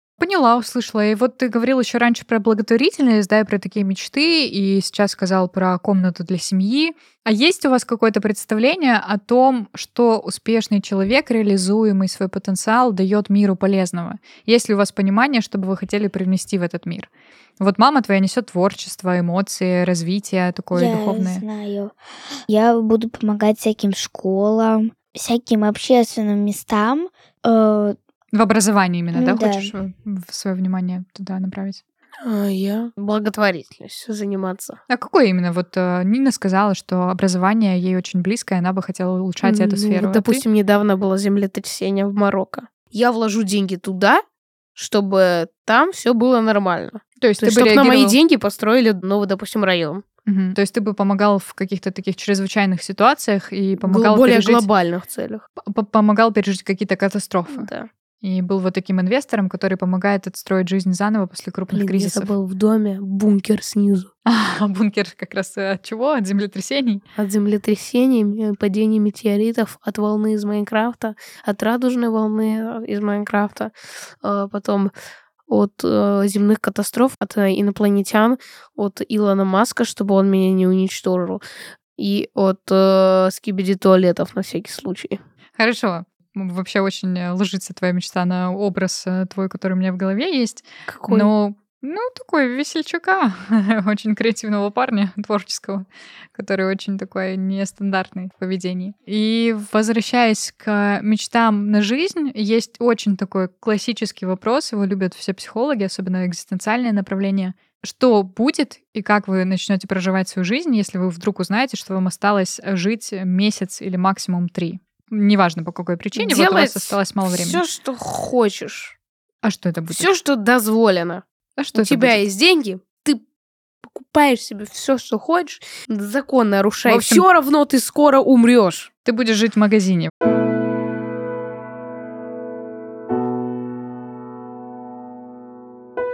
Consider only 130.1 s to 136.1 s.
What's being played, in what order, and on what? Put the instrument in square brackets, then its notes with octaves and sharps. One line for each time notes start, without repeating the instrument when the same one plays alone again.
[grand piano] B2 A3 E4 B4
B2 B3 F#4 A4
B4